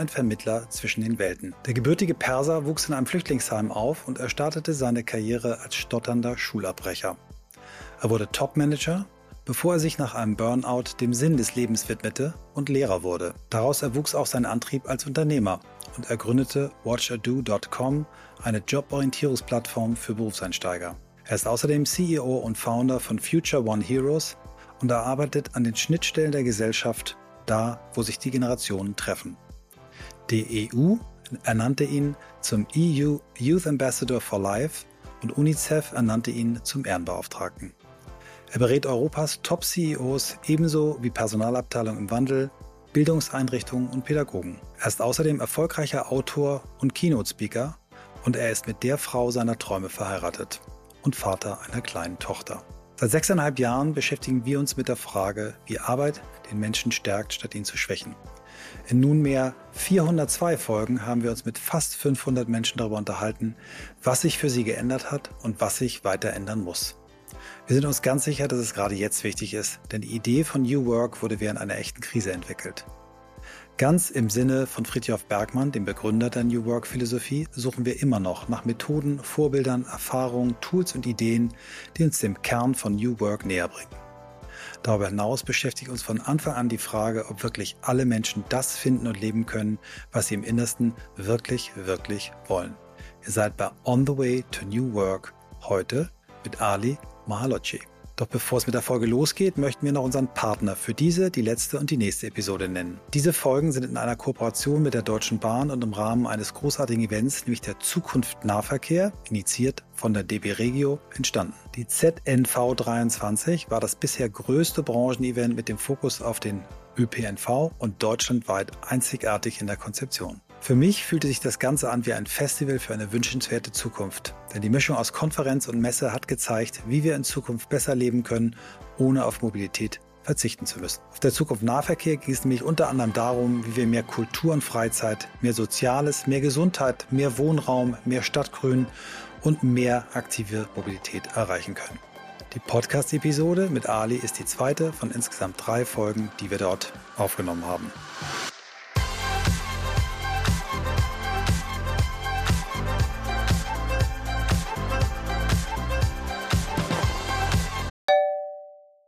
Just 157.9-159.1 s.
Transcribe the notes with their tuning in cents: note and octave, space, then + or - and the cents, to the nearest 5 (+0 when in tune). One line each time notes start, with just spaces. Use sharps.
D5 +0 F#5 +45